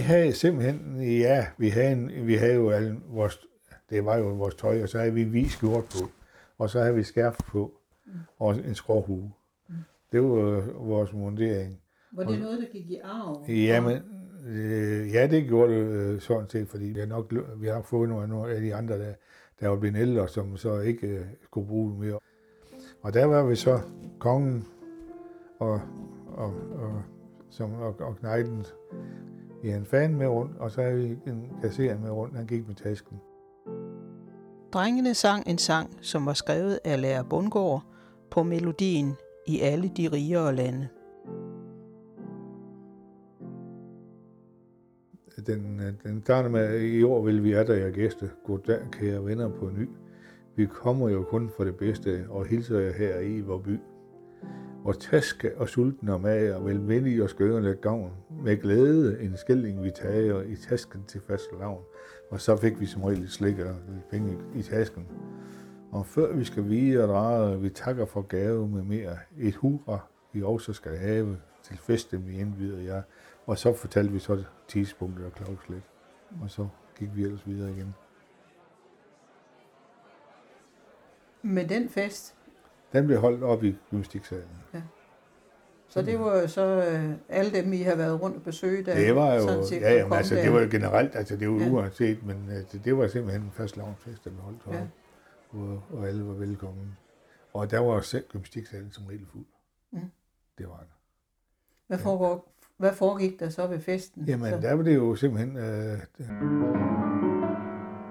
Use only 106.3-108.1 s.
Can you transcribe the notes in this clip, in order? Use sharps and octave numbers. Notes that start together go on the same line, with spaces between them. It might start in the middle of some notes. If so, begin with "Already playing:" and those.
Already playing: G#2
D3
B2
G#2
C#4
A2
D4
F#3
E4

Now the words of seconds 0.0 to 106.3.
havde simpelthen, ja, vi havde, en, vi havde jo alle vores det var jo vores tøj, og så havde vi hvid skjort på, og så havde vi skærf på, mm. og en skråhue. Mm. Det var vores mundering. Var det og, noget, der gik i arv? Ja, men, øh, ja, det gjorde det øh, sådan set, fordi vi har nok vi har fået nogle, nogle af de andre, der, der var blevet ældre, som så ikke øh, skulle bruge det mere. Og der var vi så kongen og, og, og, som, og, og knejten. Vi havde en fan med rundt, og så havde vi en kasserer med rundt, han gik med tasken. Drengene sang en sang, som var skrevet af lærer Bundgaard på melodien i alle de rigere lande. Den, den starter med, i år vil vi er der jer gæste. Goddag, kære venner på ny. Vi kommer jo kun for det bedste og hilser jer her i vores by og taske og sulten og mager, velvendig og skøre lidt gavn. Med glæde en skilling vi tager i tasken til fast lavn. Og så fik vi som regel lidt slik og lidt penge i tasken. Og før vi skal vide og drage, vi takker for gave med mere. Et hurra, vi også skal have til festen, vi indbyder jer. Og så fortalte vi så tidspunktet og klokkeslæt. Og så gik vi ellers videre igen. Med den fest, den blev holdt op i gymnastiksalen. Ja. Så det var jo så øh, alle dem, I har været rundt og besøge, der det var jo, sådan set, ja, jamen, altså, det var jo generelt, altså det var ja. uanset, men altså, det var simpelthen en fast lavnsfest, der blev holdt ja. og, og alle var velkommen. Og der var selv gymnastiksalen som regel fuld. Mm. Det var det. Hvad, foregår, hvad foregik der så ved festen? Jamen, så? der var det jo simpelthen øh,